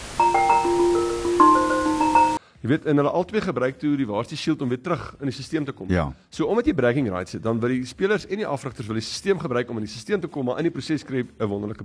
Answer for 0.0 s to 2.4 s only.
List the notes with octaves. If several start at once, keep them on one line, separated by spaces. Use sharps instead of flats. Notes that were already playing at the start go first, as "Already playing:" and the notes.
F4 A#5
A#4 G5
A#4 A#5
F4
F4
A#4
A#4
F4
D#4 C6
C5
C5
D#4
D#4 A#5
C5 A#5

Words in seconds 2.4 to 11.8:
Jy weet en hulle albei gebruik toe die Varsity Shield om weer terug in die stelsel te kom. Ja. So omdat jy bragging rights het, dan wil die spelers en die afrigters wil die stelsel gebruik om in die stelsel te kom, maar in die proses kry 'n wonderlike